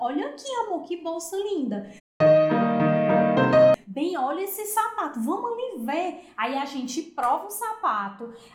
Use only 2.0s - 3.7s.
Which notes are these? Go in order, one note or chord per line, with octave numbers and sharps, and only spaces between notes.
D#3 D#5
G3 A#3 D#4
D#3
G3 A#3 D#4
C3 C5
D#5